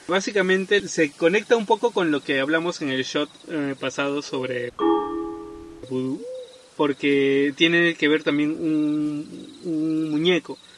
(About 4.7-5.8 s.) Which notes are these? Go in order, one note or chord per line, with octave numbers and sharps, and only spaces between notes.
D4 E4 G#4 D6